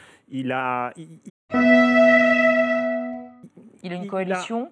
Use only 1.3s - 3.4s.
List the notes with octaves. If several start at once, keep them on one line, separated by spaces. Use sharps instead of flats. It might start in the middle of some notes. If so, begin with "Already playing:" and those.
B3 E5